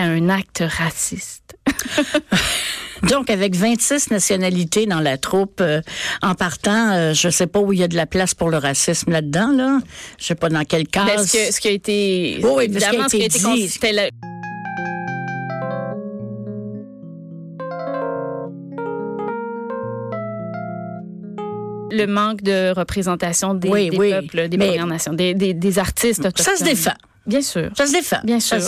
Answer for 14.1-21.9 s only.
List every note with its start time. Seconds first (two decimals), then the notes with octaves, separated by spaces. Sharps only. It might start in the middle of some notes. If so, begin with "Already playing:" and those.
Already playing: A#2
14.23 F3 G#5
14.43 G#5
14.51 G#3
14.65 G5
14.77 F3 G5
14.85 G#5
15.08 C3 G5
15.28 G5
15.35 C3
15.50 E5
15.62 G3 C5
15.71 C#5
15.91 G#3
16.20 A#2
16.47 G#3
16.75 C4
17.03 E3
17.31 E3
17.60 C#4 C5
17.71 F5
17.79 E5
17.87 C#4 C#5
17.94 C5
18.02 A#4
18.16 C#3
18.44 F3
18.72 C#4
18.78 A#4
18.86 G#4
19.00 G#3
19.19 G#4
19.27 A#3 A#4
19.56 A#3
19.70 C5
19.83 A#2
20.12 G#3 E5
20.39 F3
20.54 F5
20.68 F3
20.95 G#3
21.23 G#3
21.38 G#4
21.52 A#2